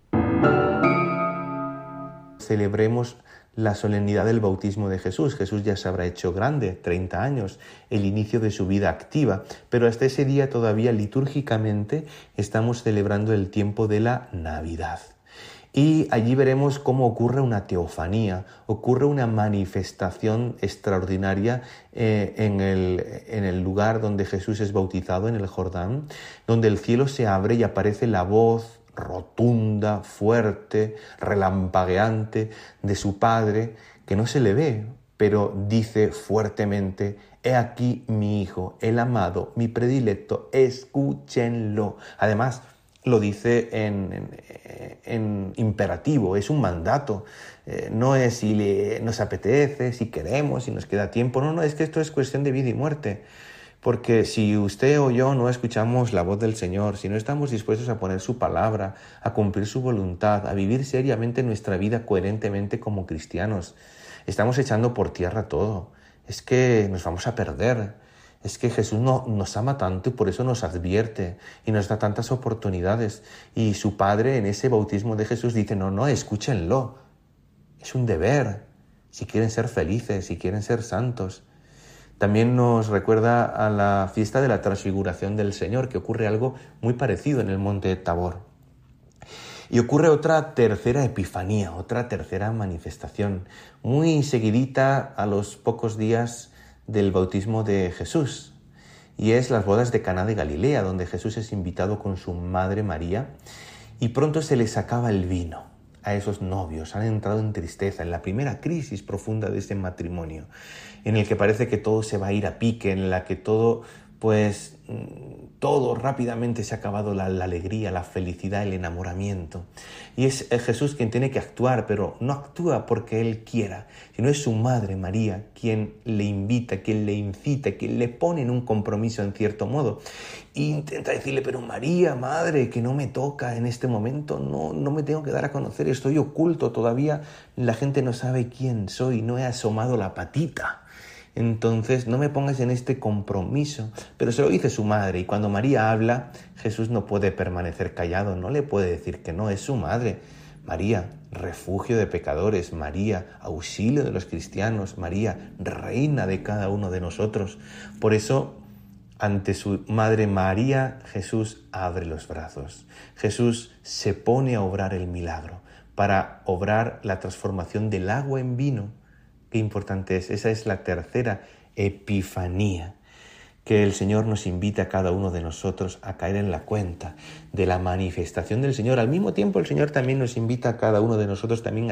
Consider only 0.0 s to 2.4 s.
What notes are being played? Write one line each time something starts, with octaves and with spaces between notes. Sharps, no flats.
A1 E2
F1 D3 F#4 D5 E6 F6
C#3 F3 E5 D#6 C#7 D7